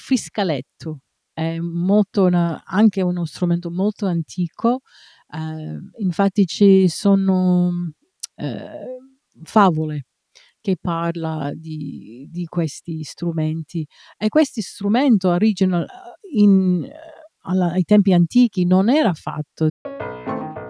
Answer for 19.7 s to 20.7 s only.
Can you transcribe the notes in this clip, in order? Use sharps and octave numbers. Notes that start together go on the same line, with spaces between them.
C#4
B1 B4
A1 D#3 A3 C4 C#6
D#3
B1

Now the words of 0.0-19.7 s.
friscaletto. È una anche uno strumento molto antico, ehm, infatti ci sono, ehm, favole che parla di di questi strumenti. E questi strumento original uhm, in alla ai tempi antichi non era fatto